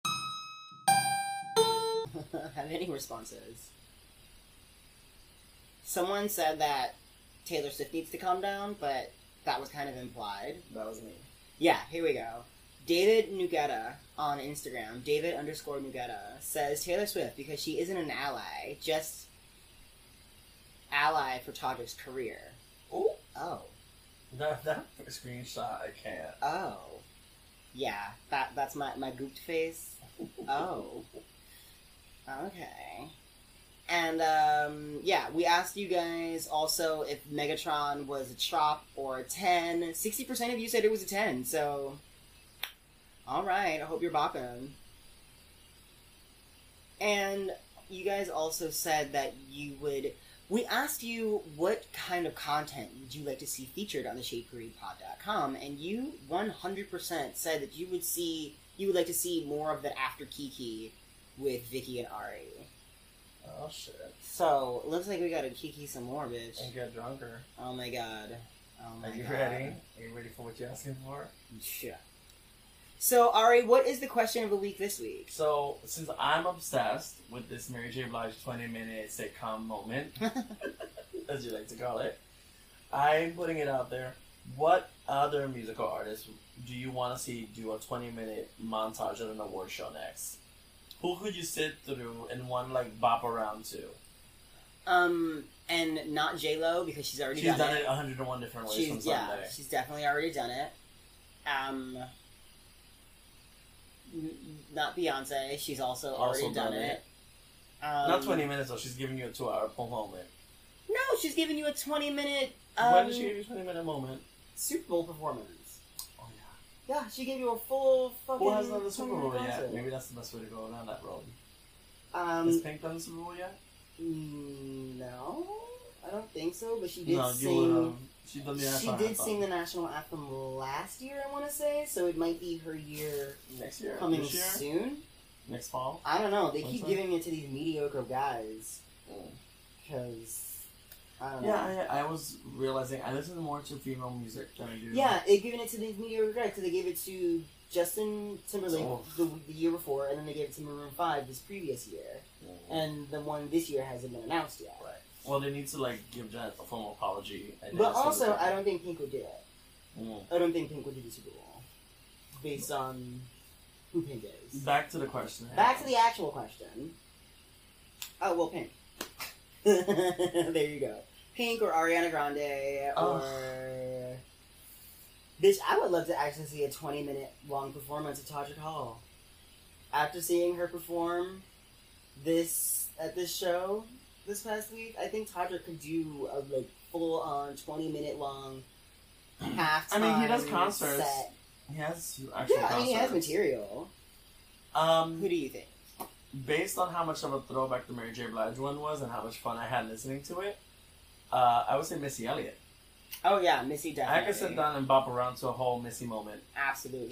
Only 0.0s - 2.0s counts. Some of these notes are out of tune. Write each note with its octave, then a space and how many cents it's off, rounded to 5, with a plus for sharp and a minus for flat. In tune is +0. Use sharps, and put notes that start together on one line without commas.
D#6 +45
G5 +20
A4 +35